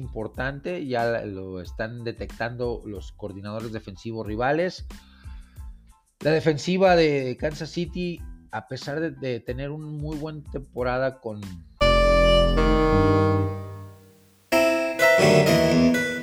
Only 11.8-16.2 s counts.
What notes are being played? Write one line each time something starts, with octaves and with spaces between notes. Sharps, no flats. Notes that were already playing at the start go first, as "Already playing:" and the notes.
F1 D5
D#3
G2
C4 E4 A#5
B4 C5 E5 A#5
F#2 D3 D#3 G3 A3
D#2 E3 A#4 D#5
E2
B4